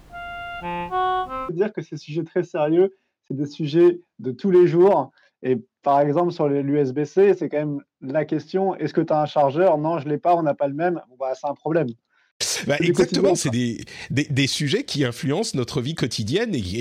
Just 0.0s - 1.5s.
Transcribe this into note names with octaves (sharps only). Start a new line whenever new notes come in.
F5
F3
F#4
C4